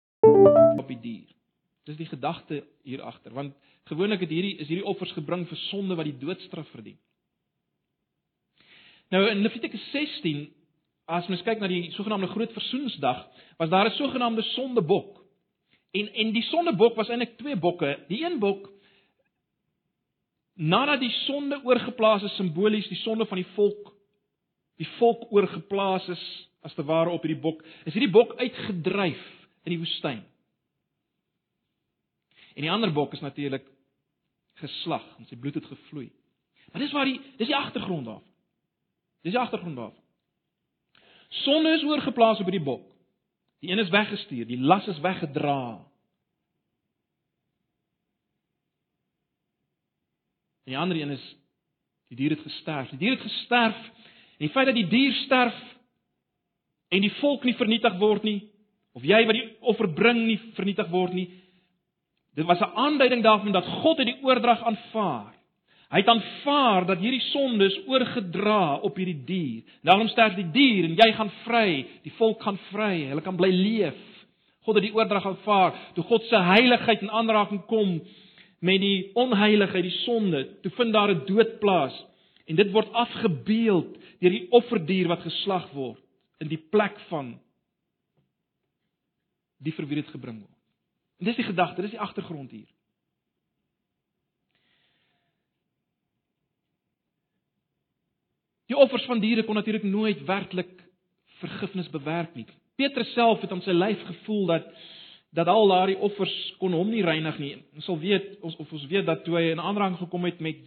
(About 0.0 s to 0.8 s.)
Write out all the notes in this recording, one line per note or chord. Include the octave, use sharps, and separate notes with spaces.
B2 A3 D4 A4
G4
D5
E5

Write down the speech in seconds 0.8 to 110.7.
op die dier. Dis die gedagte hier agter, want gewoonlik het hierdie is hierdie offers gebring vir sonde wat die doodstraf verdien. Nou in Levitikus 16, as mens kyk na die sogenaamde groot versoeningsdag, was daar 'n sogenaamde sondebok. En en die sondebok was eintlik twee bokke. Die een bok nadat die sonde oorgeplaas is simbolies die sonde van die volk die volk oorgeplaas is as te ware op hierdie bok, is hierdie bok uitgedryf in die woestyn. En die ander bok is natuurlik geslag en sy bloed het gevloei. Maar dis waar die dis die agtergrond daar. Dis die agtergrond daar. Sonde is oorgeplaas op hierdie bok. Die een is weggestuur, die las is weggedra. En die ander een is die dier het gesterf. Die dier het gesterf. En die feit dat die dier sterf en die volk nie vernietig word nie, of jy wat die offer bring nie vernietig word nie. Dit was 'n aanduiding daarvan dat God het die oordrag aanvaar. Hy het aanvaar dat hierdie sonde is oorgedra op hierdie dier. Daarom sterf die dier en jy gaan vry, die volk gaan vry, hulle kan bly leef. God het die oordrag aanvaar. Toe God se heiligheid in aanraking kom met die onheiligheid, die sonde, toe vind daar 'n dood plaas. En dit word afgebeeld deur die offerdier wat geslag word in die plek van die vir wie dit gebring word. En dis die gedagte, dis die agtergrond hier. Die offers van diere kon natuurlik nooit werklik vergifnis bewerk nie. Petrus self het aan sy lyf gevoel dat dat al daardie offers kon hom nie reinig nie. Ons sal weet ons of ons weet dat toe hy in aanraking gekom het met